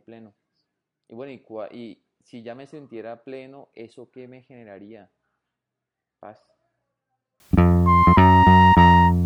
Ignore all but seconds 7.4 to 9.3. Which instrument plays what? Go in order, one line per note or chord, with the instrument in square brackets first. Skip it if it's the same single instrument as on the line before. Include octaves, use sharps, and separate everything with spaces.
[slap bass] F#2
F2
[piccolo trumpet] C6
[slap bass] F2
[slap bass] F#2 [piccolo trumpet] A#5
[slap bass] F#2
[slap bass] F2 [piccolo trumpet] A#5